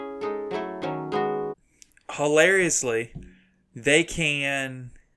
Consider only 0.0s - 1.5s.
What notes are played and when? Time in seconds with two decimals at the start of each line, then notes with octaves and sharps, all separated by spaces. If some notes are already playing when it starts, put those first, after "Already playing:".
Already playing: C#4 E4 G#4
0.21 G#3 D#4 A4
0.51 F#3 A3 E4 A4
0.82 D#3 F#3 C#4
1.12 G#3 B3 F#4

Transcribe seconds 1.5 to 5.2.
hilariously, they can